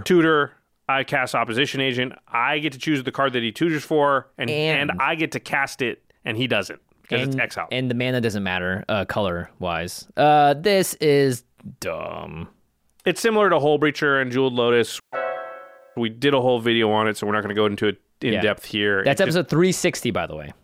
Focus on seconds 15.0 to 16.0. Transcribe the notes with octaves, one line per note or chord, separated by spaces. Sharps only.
C5 C#5 E5 F#5 A5